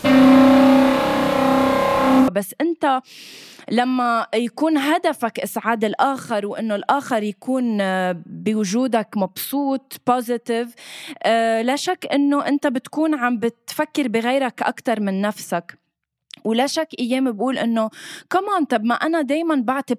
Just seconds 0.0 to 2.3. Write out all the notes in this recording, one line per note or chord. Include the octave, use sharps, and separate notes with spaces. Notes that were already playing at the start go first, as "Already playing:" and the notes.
C4 D4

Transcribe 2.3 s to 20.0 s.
بس أنت لما يكون هدفك إسعاد الآخر وإنه الآخر يكون آه، بوجودك مبسوط positive آه، لا شك إنه أنت بتكون عم بتفكر بغيرك أكثر من نفسك. ولا شك إيام بقول إنه كمان طب ما أنا دائما بعطي